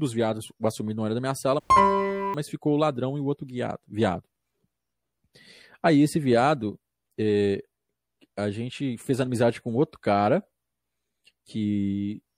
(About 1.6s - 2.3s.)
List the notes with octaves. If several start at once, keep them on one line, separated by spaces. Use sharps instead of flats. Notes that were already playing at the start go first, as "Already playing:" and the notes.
C6
G3 B5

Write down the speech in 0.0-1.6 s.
dos viados, o assumido não era da minha sala,